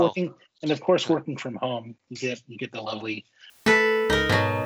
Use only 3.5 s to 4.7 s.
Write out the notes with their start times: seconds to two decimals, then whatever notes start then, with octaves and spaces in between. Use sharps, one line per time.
3.66 A3 A4 B4
4.10 C#2 D#4 A#4
4.29 G#2 B2 F#3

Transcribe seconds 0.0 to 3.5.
working oh. and of course, working from home, you get you get the lovely,